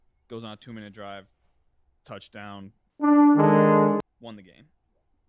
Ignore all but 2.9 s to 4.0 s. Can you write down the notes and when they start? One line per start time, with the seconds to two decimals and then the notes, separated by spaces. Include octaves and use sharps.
3.01 D4
3.35 D#3 G#3 D4 A4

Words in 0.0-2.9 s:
Goes on a two-minute drive, touchdown,